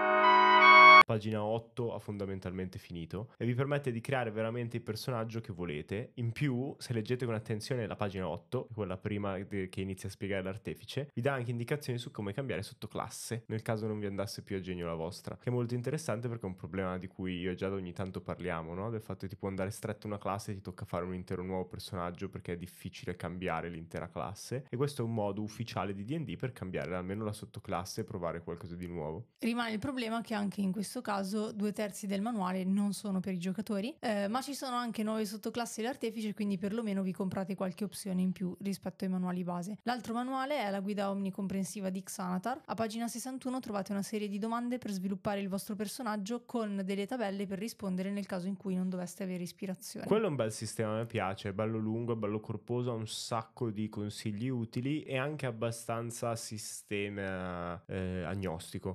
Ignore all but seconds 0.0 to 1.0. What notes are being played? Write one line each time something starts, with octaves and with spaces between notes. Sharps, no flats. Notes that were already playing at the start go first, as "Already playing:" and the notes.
Already playing: G#3 D#4 F#4
B5
C#6